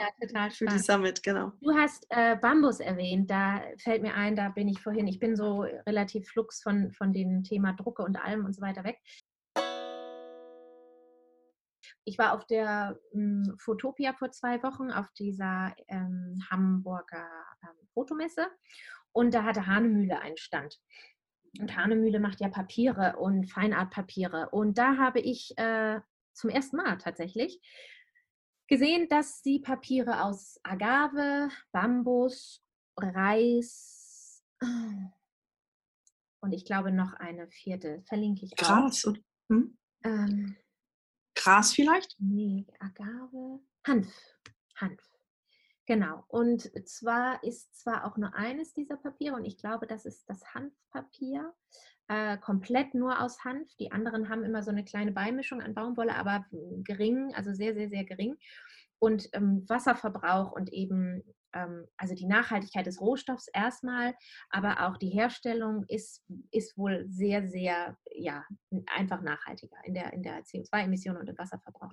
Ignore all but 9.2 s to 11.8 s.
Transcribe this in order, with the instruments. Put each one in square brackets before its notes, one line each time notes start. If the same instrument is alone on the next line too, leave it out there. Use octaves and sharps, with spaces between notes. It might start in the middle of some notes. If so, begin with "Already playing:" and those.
[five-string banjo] B3 E4 C#5